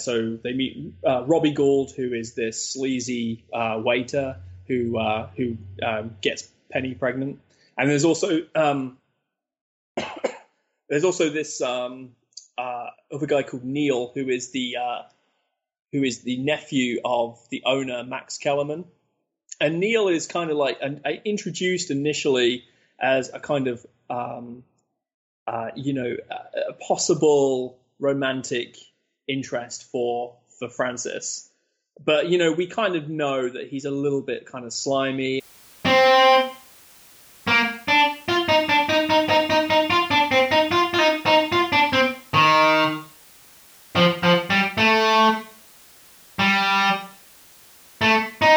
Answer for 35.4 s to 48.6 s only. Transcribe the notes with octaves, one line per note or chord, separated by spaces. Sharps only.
C4
A#3
D4
F4
D#4
D4
D#4
D#4
D#4
D#4
D#4
F4
D4
C4
D#4
F4
F4
D#4
D#4
F4
D4
C4
D#3
F3
F3
G3
A3
G3
A3
D#4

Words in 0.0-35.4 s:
So they meet uh, Robbie Gould, who is this sleazy uh, waiter who uh, who um, gets Penny pregnant, and there's also um, there's also this um, uh, other guy called Neil, who is the uh, who is the nephew of the owner Max Kellerman, and Neil is kind of like an, introduced initially as a kind of um, uh, you know, a, possible romantic interest for for Frances. But you know, we kind of know that he's a little bit kind of slimy